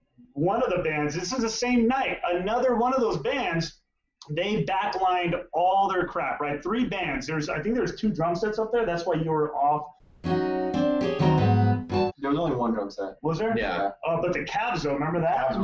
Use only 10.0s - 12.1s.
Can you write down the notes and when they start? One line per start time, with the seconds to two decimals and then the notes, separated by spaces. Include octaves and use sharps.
10.24 F#3 C#4 D#4 F#4
10.74 C4 D4
11.01 G4 G#4 C#5
11.19 D2 D#3 F#3 C4 D#5 A#5
11.37 G#2 F3 F#3 B3 B4
11.89 G2 F#4 A5